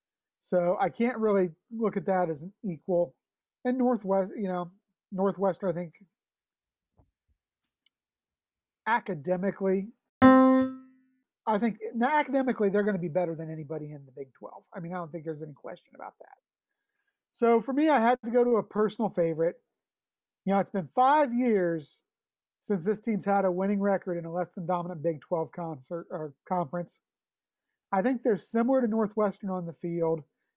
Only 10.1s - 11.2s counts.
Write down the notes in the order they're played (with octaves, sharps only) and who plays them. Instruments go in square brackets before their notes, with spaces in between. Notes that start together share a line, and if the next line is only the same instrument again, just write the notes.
[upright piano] C4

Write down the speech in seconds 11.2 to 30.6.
I think now academically they're going to be better than anybody in the Big 12. I mean, I don't think there's any question about that. So for me, I had to go to a personal favorite. You know, it's been five years since this team's had a winning record in a less than dominant Big 12 concert or conference. I think they're similar to Northwestern on the field.